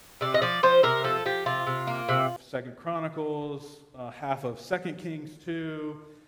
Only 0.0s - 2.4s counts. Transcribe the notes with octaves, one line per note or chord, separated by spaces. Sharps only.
C3 D5
D#5
F3 D5
F3 C5
C3 A#4
F3 A4
F3 G4
C3 F4
C3
A#3
C3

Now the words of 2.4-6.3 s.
Second Chronicles, uh, half of Second Kings 2,